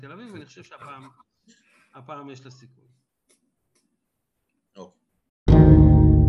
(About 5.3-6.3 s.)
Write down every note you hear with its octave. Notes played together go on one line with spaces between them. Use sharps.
G#1 D2 D#3